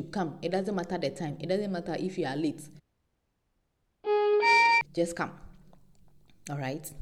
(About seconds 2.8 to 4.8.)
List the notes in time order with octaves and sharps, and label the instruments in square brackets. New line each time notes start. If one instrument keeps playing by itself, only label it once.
[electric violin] G#4
[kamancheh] A#5 [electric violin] D7